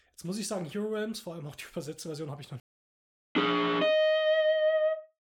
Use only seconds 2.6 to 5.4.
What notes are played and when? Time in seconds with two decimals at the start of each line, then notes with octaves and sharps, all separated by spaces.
3.36 D4 G#4
3.82 D#5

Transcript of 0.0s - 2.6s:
Jetzt muss ich sagen, Hero Realms, vor allem auch die übersetzte Version, habe ich noch